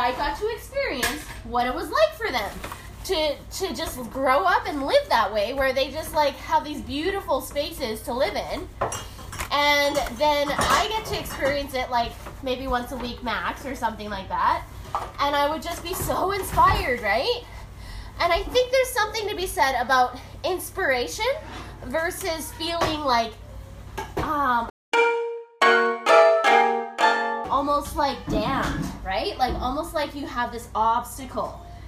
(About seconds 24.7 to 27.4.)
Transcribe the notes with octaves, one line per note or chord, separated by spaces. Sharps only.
A#4
A#3 F#4 A#4 C#6
G#4 A#4 D5 E5
A#3 D#4 G4 G#4
C#3 A#3 A5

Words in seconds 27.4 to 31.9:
almost like damned, right? Like almost like you have this obstacle